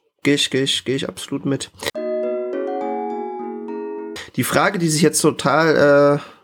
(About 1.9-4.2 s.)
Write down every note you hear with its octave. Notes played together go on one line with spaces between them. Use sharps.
A#3 D#4 F#4 D#5
B3 F#4 B4
C#4 E4 G#4 C#5
F#5
A#3 E4 G#4 G#5
B3 F#4 G#5
A#3 E4 G#4
C#4 E4 G#4 A#5
A#3 E4 G#4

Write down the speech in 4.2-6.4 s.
Die Frage, die sich jetzt total